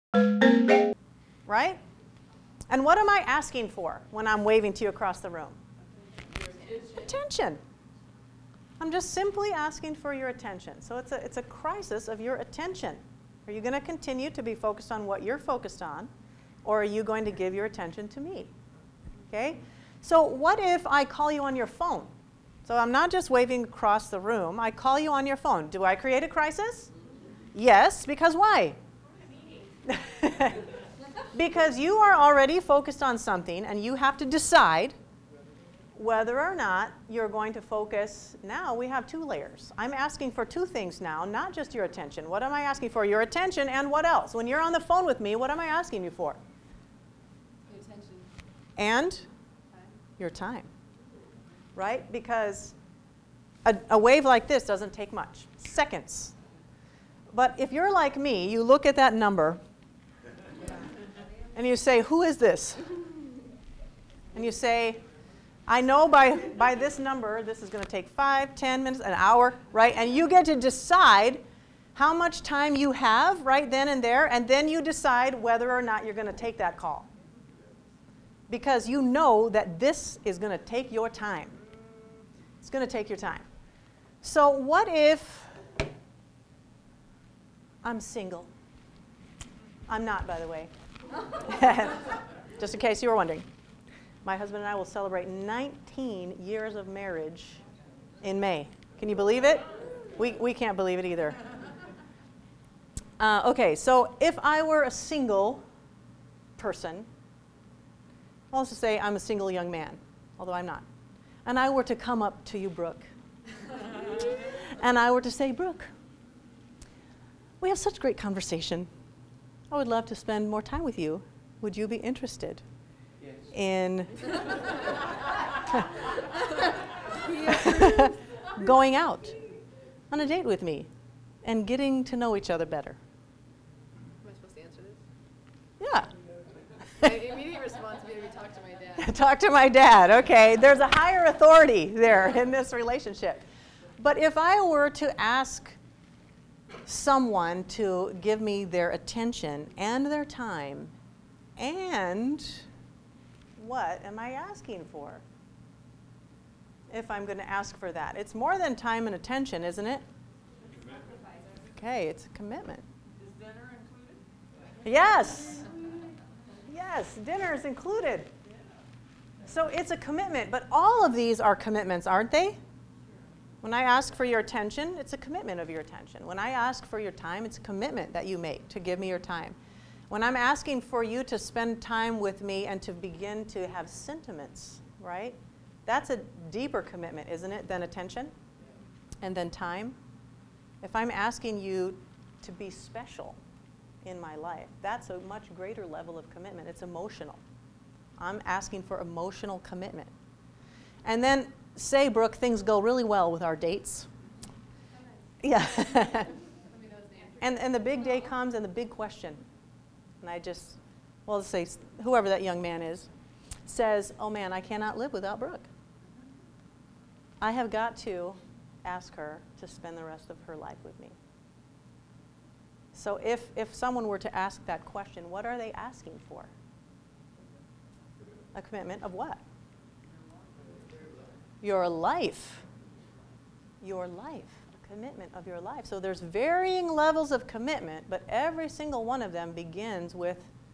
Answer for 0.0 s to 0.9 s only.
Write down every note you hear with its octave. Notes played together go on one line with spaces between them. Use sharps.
G#3 B4
A#3 C4 A#4 C5
G#4 C5 D#5 F5 G5